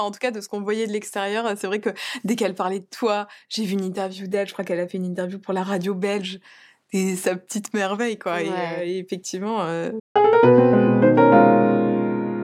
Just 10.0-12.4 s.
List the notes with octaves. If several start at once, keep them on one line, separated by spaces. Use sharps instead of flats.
G#4
A4
A#4
B2 B4
C4
G#3
B2
D#3 C5
C#4 A#4
G#3 F4